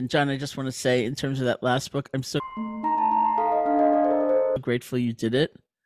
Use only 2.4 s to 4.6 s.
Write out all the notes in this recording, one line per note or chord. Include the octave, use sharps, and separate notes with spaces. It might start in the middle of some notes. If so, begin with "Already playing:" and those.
Already playing: C6
A3
D#4 A#5
A5
D#4 A#5
C6
A4 F5
D#5
D4 F5
D#5
A4 D5
C5
A#4
A4
C5